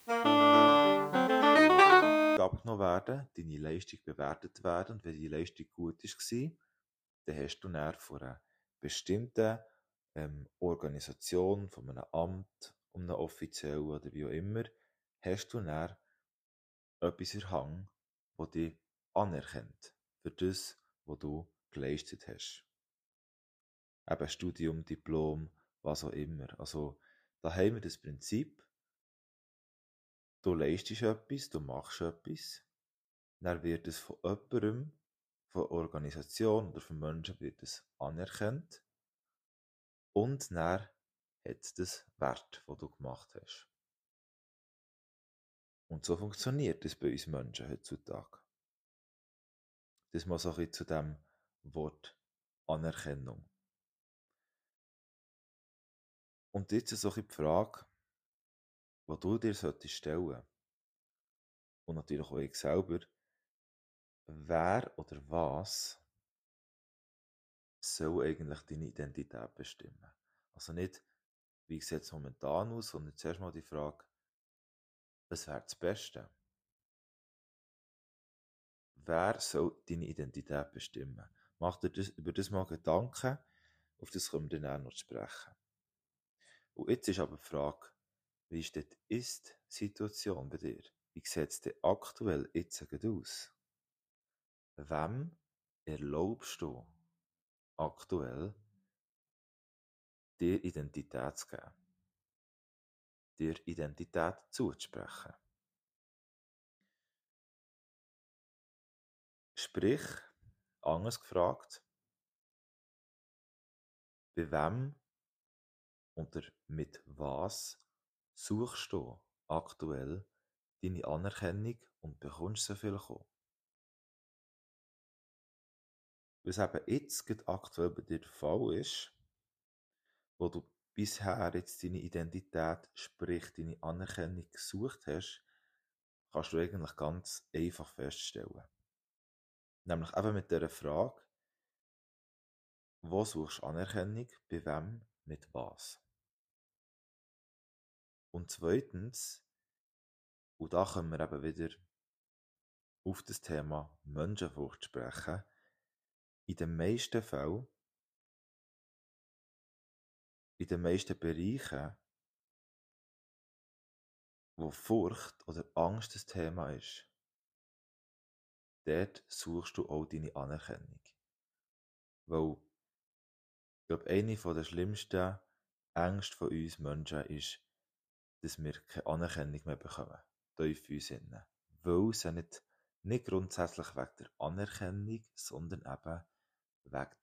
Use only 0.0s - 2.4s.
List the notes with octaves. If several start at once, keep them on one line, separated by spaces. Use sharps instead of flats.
A#3
A2 D4
A2
A2
D3
G3
D3
F#3 C4
A3 C4
A3 D4
D2 D#4
D3 F#4
G4
D3 F#4
A3 D#4
A3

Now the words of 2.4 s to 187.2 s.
abgenommen werden, deine Leistung bewertet werden. Und wenn die Leistung gut war, dann hast du dann von einer bestimmten ähm, Organisation, von einem Amt, um einen offiziellen oder wie auch immer, hast du dann etwas erhangen, das dich anerkennt für das, was du geleistet hast. Eben Studium, Diplom, was auch immer. Also, da haben wir das Prinzip, du leistest etwas, du machst etwas, dann wird es von jemandem, von Organisation oder von Menschen wird es anerkannt und dann hat es das Wert, was du gemacht hast. Und so funktioniert es bei uns Menschen heutzutage. Das mal so ein bisschen zu dem Wort Anerkennung. Und jetzt so ein die Frage, die du dir solltest stellen und natürlich auch ich selber, wer oder was soll eigentlich deine Identität bestimmen? Also nicht, wie sieht es momentan aus, sondern zuerst mal die Frage, was wäre das Beste? Wer soll deine Identität bestimmen? Mach dir das, über das mal Gedanken, auf das kommen wir dann noch zu sprechen. Und jetzt ist aber die Frage, wie ist die Ist-Situation bei dir? Wie sieht es denn aktuell jetzt aus? Wem erlaubst du aktuell, dir Identität zu geben? Dir Identität zuzusprechen? Sprich, anders gefragt, bei wem oder mit was suchst du aktuell deine Anerkennung und bekommst so viel kommen? Was eben jetzt gerade aktuell bei dir der Fall ist, wo du bisher jetzt deine Identität, sprich deine Anerkennung gesucht hast, kannst du eigentlich ganz einfach feststellen. Nämlich eben mit der Frage, wo suchst du Anerkennung, bei wem, mit was? Und zweitens, und da können wir eben wieder auf das Thema Menschenfurcht sprechen, in den meisten Fällen, in den meisten Bereichen, wo Furcht oder Angst das Thema ist, dort suchst du auch deine Anerkennung. Weil, ich glaube, eine der schlimmsten Ängste von uns Menschen ist, dass wir keine Anerkennung mehr bekommen. Tief in uns innen. Weil es ja nicht, nicht grundsätzlich wegen der Anerkennung, sondern eben wegen